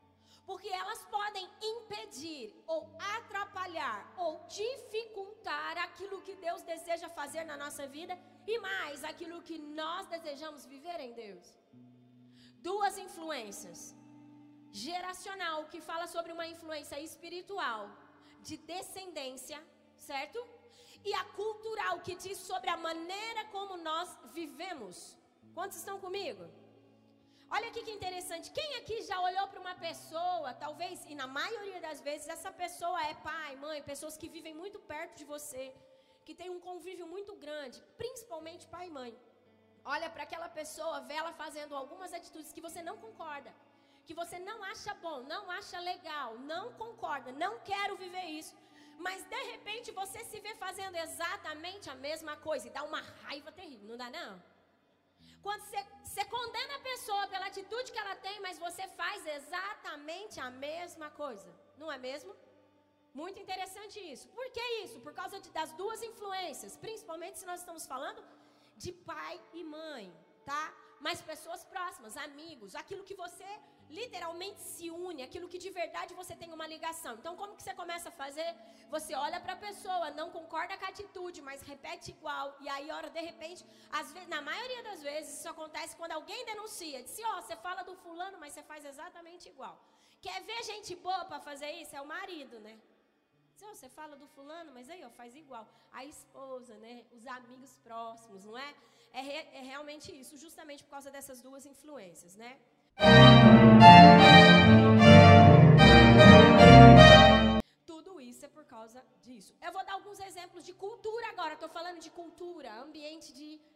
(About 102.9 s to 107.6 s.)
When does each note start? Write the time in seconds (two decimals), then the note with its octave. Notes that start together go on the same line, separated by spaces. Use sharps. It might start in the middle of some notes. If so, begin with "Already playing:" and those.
103.01 C2 C3 G3 A#3 D#5 G5
103.41 C2 A#2 A3
103.81 F2 D3 F3 A3 F5 A5
104.20 F2 D3 F3 D#5 G5
104.60 A2 A3
105.00 G2 D3 F3 A3 D5 F5
105.39 F2 C3 D#3
105.78 C2 A#2 G3 A#3 D#5 G5
106.18 F2 D3 G3 A#3 D#5 G5
106.58 C2 C3 F3 A#3 D5 F5
106.97 A2 A3 D#5 G5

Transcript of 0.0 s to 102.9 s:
porque elas podem impedir ou atrapalhar ou dificultar aquilo que Deus deseja fazer na nossa vida e mais, aquilo que nós desejamos viver em Deus. Duas influências. Geracional, que fala sobre uma influência espiritual, de descendência, certo? E a cultural, que diz sobre a maneira como nós vivemos. Quantos estão comigo? Olha aqui que interessante. Quem aqui já olhou para uma pessoa, talvez, e na maioria das vezes, essa pessoa é pai, mãe, pessoas que vivem muito perto de você, que tem um convívio muito grande, principalmente pai e mãe. Olha para aquela pessoa, vê ela fazendo algumas atitudes que você não concorda, que você não acha bom, não acha legal, não concorda, não quero viver isso. Mas de repente você se vê fazendo exatamente a mesma coisa e dá uma raiva terrível, não dá não? Quando você, você condena a pessoa pela atitude que ela tem, mas você faz exatamente a mesma coisa. Não é mesmo? Muito interessante isso. Por que isso? Por causa de, das duas influências, principalmente se nós estamos falando de pai e mãe, tá? Mas pessoas próximas, amigos, aquilo que você literalmente se une, aquilo que de verdade você tem uma ligação. Então, como que você começa a fazer? Você olha para a pessoa, não concorda com a atitude, mas repete igual. E aí, hora de repente, às vezes, na maioria das vezes, isso acontece quando alguém denuncia. Diz, ó, oh, você fala do fulano, mas você faz exatamente igual. Quer ver gente boa para fazer isso? É o marido, né? Diz, oh, você fala do fulano, mas aí, ó, faz igual. A esposa, né? Os amigos próximos, não é? É, re, é realmente isso, justamente por causa dessas duas influências, né?